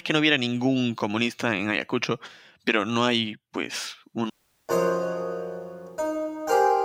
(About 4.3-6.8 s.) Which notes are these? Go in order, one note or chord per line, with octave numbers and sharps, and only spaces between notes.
F#2 F3 C5 C#5 D#5 D#6
D#4
G4 G#4 A#4 C5 G5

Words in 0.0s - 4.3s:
que no hubiera ningún comunista en Ayacucho, pero no hay pues un